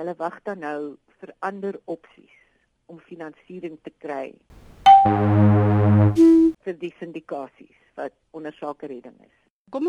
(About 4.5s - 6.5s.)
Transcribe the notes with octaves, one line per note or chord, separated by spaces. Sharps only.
G5
G#2
E4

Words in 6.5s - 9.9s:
vir die syndikasies wat onder sake redding is. Kom